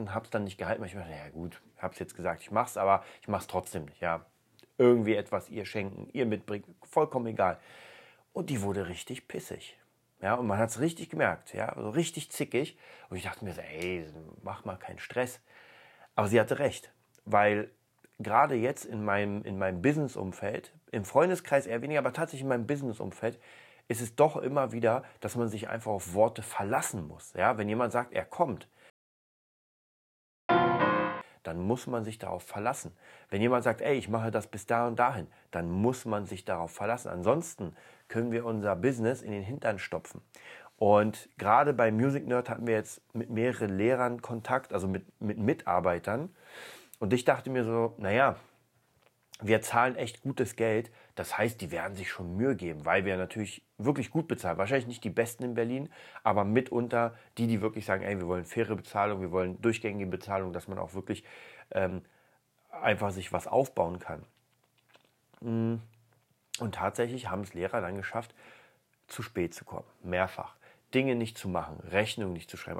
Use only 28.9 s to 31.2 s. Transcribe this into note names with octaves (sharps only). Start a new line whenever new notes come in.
C#2 B2 F3 F4 F5
A#1 G#2 C5